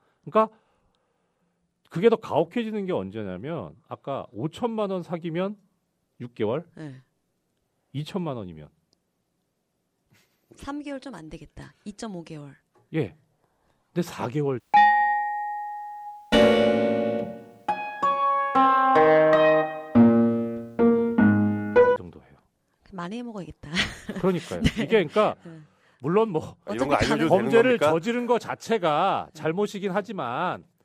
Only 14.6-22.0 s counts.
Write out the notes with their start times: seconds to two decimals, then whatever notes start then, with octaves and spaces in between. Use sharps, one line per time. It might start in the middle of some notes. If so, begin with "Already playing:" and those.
14.74 G#5 A#6
16.32 A1 A#2 C#4 D4 F#4 D5
17.68 G#5
18.03 C#5
18.55 C4
18.95 D#3
19.33 D#5
19.95 A#2
20.79 A#3
21.18 G#2
21.76 B4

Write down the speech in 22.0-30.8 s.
정도 해요. 많이 해 먹어야겠다. 그러니까요. 이게 그러니까 네. 물론 뭐 아, 이런 거 알려줘도 범죄를? 저지른 거 자체가 잘못이긴 하지만